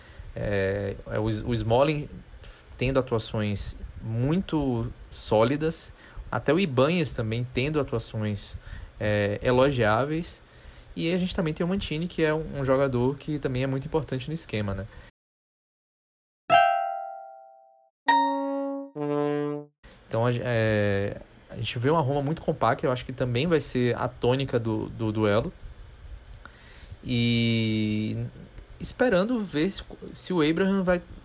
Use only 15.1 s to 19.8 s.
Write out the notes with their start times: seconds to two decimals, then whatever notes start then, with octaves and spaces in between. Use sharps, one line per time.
16.50 E5 F5 G5
18.08 C#4 A#5
18.97 D3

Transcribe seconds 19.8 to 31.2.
Então é, a gente vê uma Roma muito compacta, eu acho que também vai ser a tônica do, do duelo. E esperando ver se, se o Abraham vai